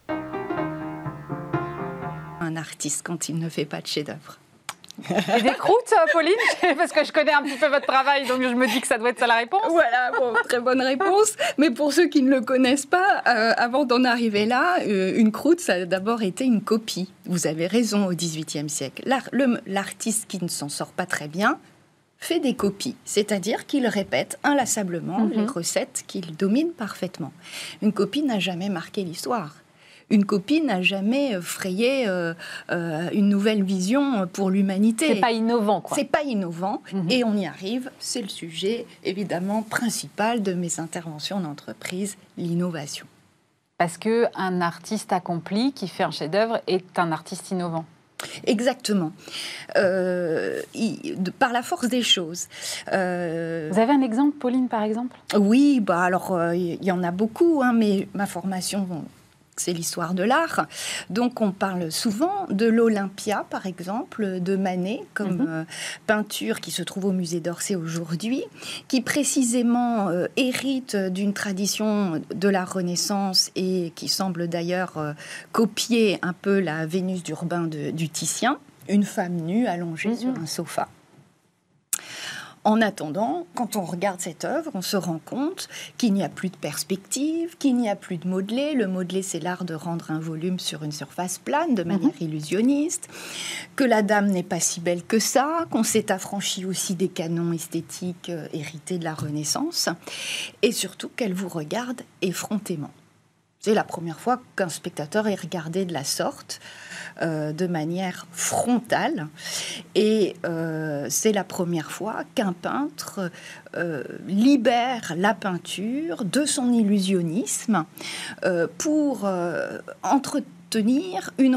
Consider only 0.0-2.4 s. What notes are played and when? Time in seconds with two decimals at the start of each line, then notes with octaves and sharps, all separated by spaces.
0.09 C2 D#4
0.33 B2 G4
0.50 F4
0.57 D#2 D#4
0.81 D#3
1.05 D2
1.30 D3 F3
1.53 D2 F4
1.78 C3 F3
2.02 D#2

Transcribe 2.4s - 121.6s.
un artiste quand il ne fait pas de chef-d'œuvre? et des croûtes, Pauline Parce que je connais un petit peu votre travail, donc je me dis que ça doit être ça la réponse. Voilà, très bonne réponse. Mais pour ceux qui ne le connaissent pas, euh, avant d'en arriver là, euh, une croûte, ça a d'abord été une copie. Vous avez raison, au XVIIIe siècle. L'artiste qui ne s'en sort pas très bien fait des copies, c'est-à-dire qu'il répète inlassablement mhm. les recettes qu'il domine parfaitement. Une copie n'a jamais marqué l'histoire une copie n'a jamais frayé euh, euh, une nouvelle vision pour l'humanité. C'est pas innovant, quoi. C'est pas innovant, mhm. et on y arrive. C'est le sujet, évidemment, principal de mes interventions d'entreprise, l'innovation. Parce que un artiste accompli qui fait un chef-d'œuvre est un artiste innovant. Exactement. Euh, par la force des choses. Vous avez un exemple, Pauline, par exemple? Oui, bah alors il y, en a beaucoup, hein, mais ma formation c'est l'histoire de l'art. Donc on parle souvent de l'Olympia, par exemple, de Manet, comme mhm. euh, peinture qui se trouve au musée d'Orsay aujourd'hui, qui précisément euh, hérite d'une tradition de la Renaissance et qui semble d'ailleurs euh, copier un peu la Vénus d'Urbain du Titien, une femme nue allongée mhm. sur un sofa. En attendant, quand on regarde cette œuvre, on se rend compte qu'il n'y a plus de perspective, qu'il n'y a plus de modelé. Le modelé, c'est l'art de rendre un volume sur une surface plane de manière mhm. illusionniste, que la dame n'est pas si belle que ça, qu'on s'est affranchi aussi des canons esthétiques euh, hérités de la Renaissance, et surtout qu'elle vous regarde effrontément. C'est la première fois qu'un spectateur est regardé de la sorte, euh, de manière frontale. Et euh, c'est la première fois qu'un peintre euh, libère la peinture de son illusionnisme pour entretenir une